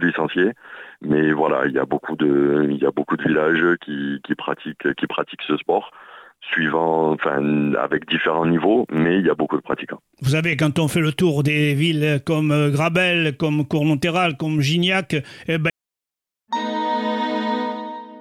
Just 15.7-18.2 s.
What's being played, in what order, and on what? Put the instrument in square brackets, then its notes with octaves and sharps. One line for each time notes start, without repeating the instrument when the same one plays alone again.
[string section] A3 B3 D#4 [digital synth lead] A#5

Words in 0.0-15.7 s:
de licenciés, mais voilà, il y a beaucoup de, il y a beaucoup de villages qui, qui pratiquent, qui pratiquent ce sport suivant, enfin, avec différents niveaux, mais il y a beaucoup de pratiquants. Vous savez, quand on fait le tour des villes comme euh, Grabel, comme Cournonterral, comme Gignac, eh ben,